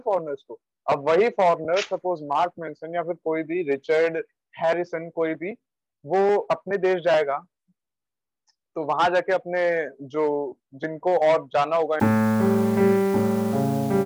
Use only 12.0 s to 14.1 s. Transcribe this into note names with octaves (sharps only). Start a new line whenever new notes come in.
A2
G3
G3
A2
C#3
G3